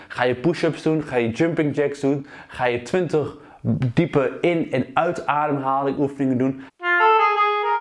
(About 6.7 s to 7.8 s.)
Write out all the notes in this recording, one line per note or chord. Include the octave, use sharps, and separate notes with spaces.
F4
A4
G#4
G#4
A#4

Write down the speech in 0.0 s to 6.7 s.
Ga je push-ups doen, ga je jumping jacks doen, ga je 20 diepe in- en uitademhaling oefeningen doen.